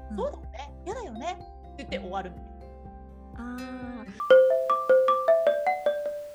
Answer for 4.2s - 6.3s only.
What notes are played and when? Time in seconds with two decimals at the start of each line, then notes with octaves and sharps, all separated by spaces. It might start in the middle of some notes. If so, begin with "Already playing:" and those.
Already playing: D6
4.30 C5
4.50 E5
4.70 D6
4.89 C5
5.08 D6
5.28 E5
5.47 D5
5.67 F#5
5.86 D5
6.06 D5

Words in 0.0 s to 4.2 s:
「そうだよね？嫌だよね」って言って終わる。あ